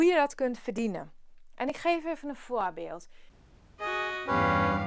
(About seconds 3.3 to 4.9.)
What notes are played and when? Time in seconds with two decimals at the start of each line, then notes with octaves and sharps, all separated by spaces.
3.80 F#4 G#4 D#5
4.27 E2 G2 C#4 G4 B4 F5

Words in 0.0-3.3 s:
je dat kunt verdienen. En ik geef even een voorbeeld.